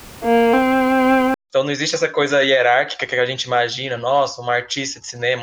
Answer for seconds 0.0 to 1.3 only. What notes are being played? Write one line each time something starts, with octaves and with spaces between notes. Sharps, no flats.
A#3
C4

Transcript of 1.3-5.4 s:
Então não existe essa coisa hierárquica que a gente imagina, nossa, um artista de cinema,